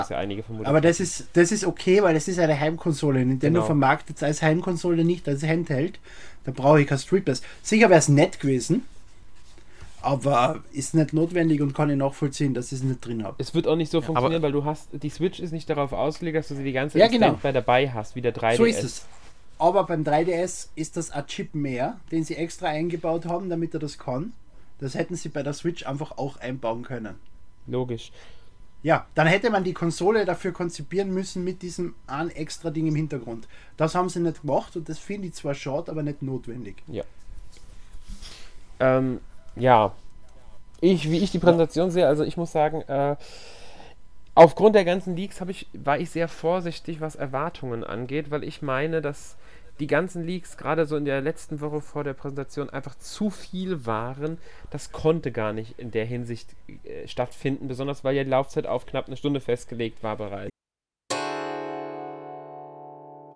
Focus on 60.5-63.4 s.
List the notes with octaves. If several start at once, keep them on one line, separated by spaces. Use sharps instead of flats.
D3 E4 F#4 G#4 C5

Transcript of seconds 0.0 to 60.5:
was ja einige vermuten. Aber das ist, das ist okay, weil das ist eine Heimkonsole. Nintendo Genau. vermarktet es als Heimkonsole, nicht als Handheld. Da brauche ich kein Street Pass. Sicher wäre es nett gewesen, aber ist nicht notwendig und kann ich nachvollziehen, dass ich es nicht drin habe. es wird auch nicht so aber- funktionieren, weil du hast, die Switch ist nicht darauf ausgelegt, dass du sie die ganze Ja, Zeit genau. Standby dabei hast, wie der 3DS. So ist es. Aber beim 3DS ist das ein Chip mehr, den sie extra eingebaut haben, damit er das kann. Das hätten sie bei der Switch einfach auch einbauen können. Logisch. Ja, dann hätte man die Konsole dafür konzipieren müssen mit diesem ein extra Ding im Hintergrund. Das haben sie nicht gemacht und das finde ich zwar schade, aber nicht notwendig. Ähm, ja. Ich, wie ich die Präsentation sehe, also ich muss sagen, äh, aufgrund der ganzen Leaks ich, war ich sehr vorsichtig, was Erwartungen angeht, weil ich meine, dass die ganzen Leaks gerade so in der letzten Woche vor der Präsentation einfach zu viel waren. Das konnte gar nicht in der Hinsicht äh, stattfinden, besonders weil ja die Laufzeit auf knapp eine Stunde festgelegt war bereits.